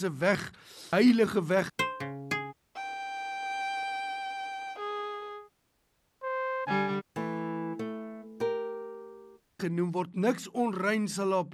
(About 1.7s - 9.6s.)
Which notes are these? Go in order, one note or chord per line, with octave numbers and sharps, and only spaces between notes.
C5
C#3
G#4
G5
G#4
C5
D3 G3 G#5
E3 A3
A3
G4 A#4